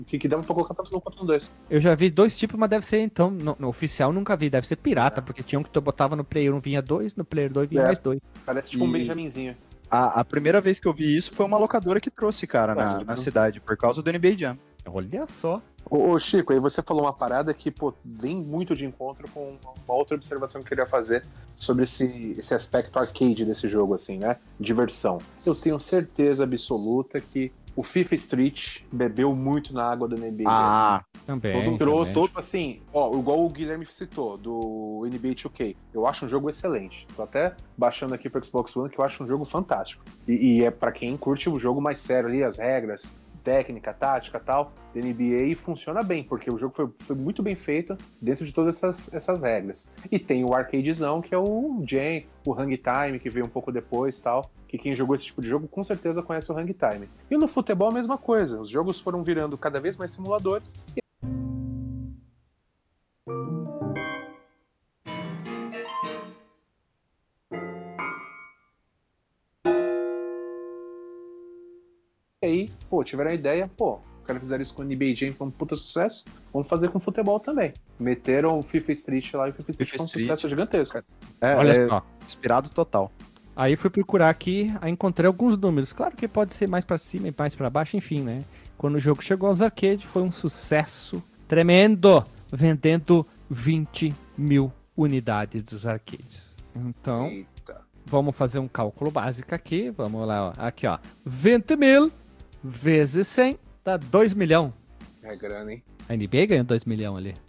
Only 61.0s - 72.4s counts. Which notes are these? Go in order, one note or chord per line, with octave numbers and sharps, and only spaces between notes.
C#2 A#2 C4
C3 F4 A#4 D6
D#3 E3 A#3
D4 D#4
A2 C#3 G#3 D4 D#4 G4
C#4 D#4 B4 G5 C6 C#6
B1 F2 A2 D3 D#4 B4
E2 G3
G#3 A#3 F4 G#4
A#4 E5
A#5 C6
F#3 A3 D#4 A#4 D#5
F#2 F3 G#4 A4 F5 B6
C6 D6 D#6 F6 C7 C#7
F4 B4 D#5 E5 G#5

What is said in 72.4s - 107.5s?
aí, pô, tiveram a ideia, pô, os caras fizeram isso com o NBA Jam, foi um puta sucesso, vamos fazer com futebol também. Meteram o FIFA Street lá e o FIFA Street FIFA foi um Street. sucesso gigantesco. É, Olha é só. inspirado total. Aí fui procurar aqui, aí encontrei alguns números. Claro que pode ser mais pra cima e mais pra baixo, enfim, né? Quando o jogo chegou aos arcades, foi um sucesso tremendo, vendendo 20 mil unidades dos arcades. Então, Eita. vamos fazer um cálculo básico aqui. Vamos lá, ó. aqui ó, 20 mil vezes 100 dá 2 milhão. É grana, hein? A NBA ganhou 2 milhão ali.